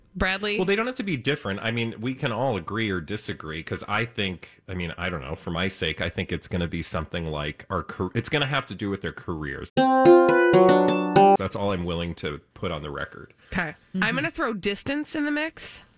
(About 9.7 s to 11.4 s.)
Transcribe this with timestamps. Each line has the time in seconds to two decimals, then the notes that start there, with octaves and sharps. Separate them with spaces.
9.77 C4
10.05 F4
10.28 B4
10.53 F#3
10.69 D4
10.88 A5
11.16 G3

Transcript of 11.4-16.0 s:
That's all I'm willing to put on the record. okay. Mm-hmm. I'm going to throw distance in the mix.